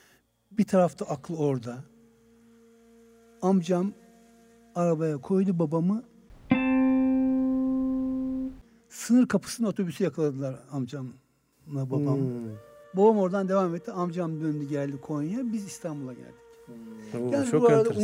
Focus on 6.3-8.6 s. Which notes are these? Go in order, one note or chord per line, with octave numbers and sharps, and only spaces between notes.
C4 A5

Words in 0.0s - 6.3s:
Bir tarafta aklı orada. Amcam arabaya koydu babamı.